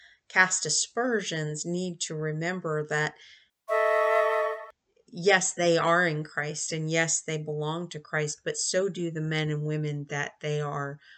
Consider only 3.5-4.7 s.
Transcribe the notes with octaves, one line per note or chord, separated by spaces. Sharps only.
A4 D#5 E5 C#6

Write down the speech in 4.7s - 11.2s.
yes they are in christ and yes they belong to christ but so do the men and women that they are